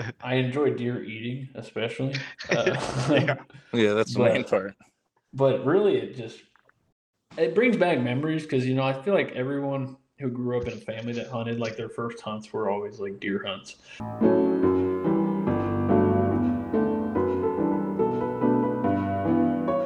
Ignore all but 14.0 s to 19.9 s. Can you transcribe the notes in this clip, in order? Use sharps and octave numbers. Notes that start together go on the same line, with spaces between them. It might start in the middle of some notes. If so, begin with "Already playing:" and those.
Already playing: A1
A2 F#3 A3 C#4
F#2
E3 G3
G1
G2 F#3 A3
E2
D3 A3 D4
F#2 B4
A4
E3 G3 D4
B4
B1 A4
B4
B2 A3 D4 B4
B4
G2
E3 B3
C#5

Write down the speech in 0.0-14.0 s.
I enjoy deer eating, especially. Uh, Yeah. Yeah, that's the But- main part. but really, it just it brings back memories because you know I feel like everyone who grew up in a family that hunted, like their first hunts were always like deer hunts,